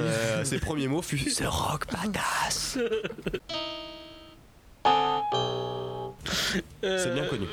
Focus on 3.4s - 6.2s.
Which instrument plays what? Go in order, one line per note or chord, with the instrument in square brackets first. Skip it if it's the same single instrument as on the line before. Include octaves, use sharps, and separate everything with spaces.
[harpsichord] D#4 E4
[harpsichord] D3 C4 [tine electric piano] F#5 A5 D#6 [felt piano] G#5
[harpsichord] B1 G5 [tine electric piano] G4